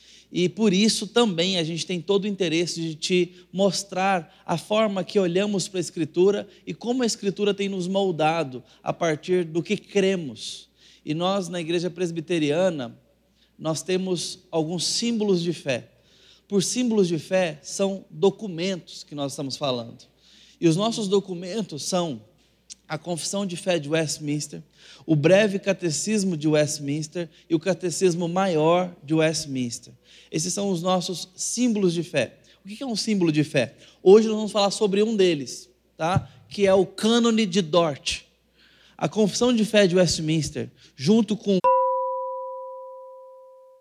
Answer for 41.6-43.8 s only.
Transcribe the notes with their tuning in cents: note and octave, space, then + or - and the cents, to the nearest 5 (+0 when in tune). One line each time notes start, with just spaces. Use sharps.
C5 +0 B5 +0